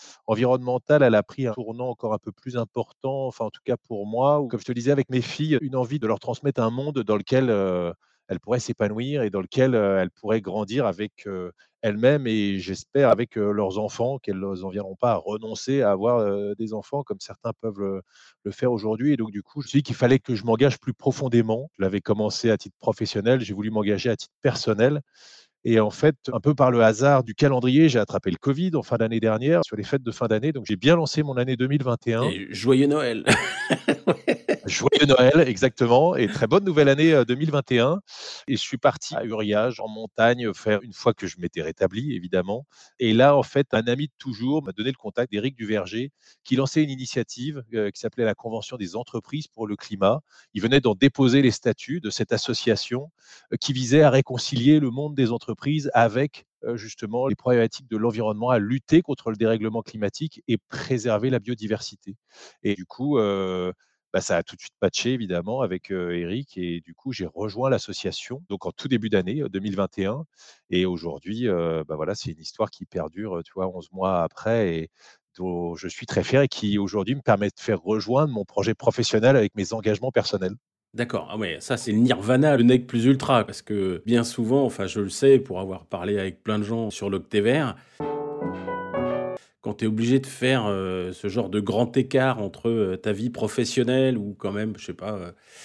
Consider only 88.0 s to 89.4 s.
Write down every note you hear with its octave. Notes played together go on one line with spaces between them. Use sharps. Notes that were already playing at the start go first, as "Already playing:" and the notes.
Already playing: E2 D3 A4
F#2 E3 B4
B4
E2 B2 C#5
D5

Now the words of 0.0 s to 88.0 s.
environnementale, elle a pris un tournant encore un peu plus important, enfin, en tout cas pour moi, ou comme je te disais, avec mes filles, une envie de leur transmettre un monde dans lequel elles pourraient s'épanouir et dans lequel elles pourraient grandir avec elles-mêmes et j'espère avec leurs enfants qu'elles n'en viendront pas à renoncer à avoir des enfants comme certains peuvent le, faire aujourd'hui. Et donc, du coup, je me suis dit qu'il fallait que je m'engage plus profondément. Je l'avais commencé à titre professionnel, j'ai voulu m'engager à titre personnel. Et en fait, un peu par le hasard du calendrier, j'ai attrapé le Covid en fin d'année dernière, sur les fêtes de fin d'année. Donc, j'ai bien lancé mon année 2021. Et joyeux Noël Joyeux Noël, exactement, et très bonne nouvelle année 2021. Euh, et je suis parti à Uriage, en montagne, faire une fois que je m'étais rétabli, évidemment. Et là, en fait, un ami de toujours m'a donné le contact d'Éric Duverger, qui lançait une initiative euh, qui s'appelait la Convention des entreprises pour le climat. Il venait d'en déposer les statuts de cette association euh, qui visait à réconcilier le monde des entreprises avec justement les problématiques de l'environnement, à lutter contre le dérèglement climatique et préserver la biodiversité. Et du coup, bah, ça a tout de suite patché évidemment avec Eric et du coup j'ai rejoint l'association donc en tout début d'année 2021 et aujourd'hui bah, voilà c'est une histoire qui perdure tu vois 11 mois après et dont je suis très fier et qui aujourd'hui me permet de faire rejoindre mon projet professionnel avec mes engagements personnels. D'accord, ah ouais, ça c'est le nirvana, le nec plus ultra, parce que bien souvent, enfin je le sais pour avoir parlé avec plein de gens sur l'Octévert,